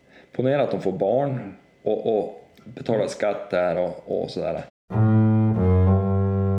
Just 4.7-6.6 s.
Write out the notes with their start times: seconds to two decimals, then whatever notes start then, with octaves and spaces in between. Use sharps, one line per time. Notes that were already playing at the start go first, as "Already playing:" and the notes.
4.91 A2
5.55 F#2
5.86 G2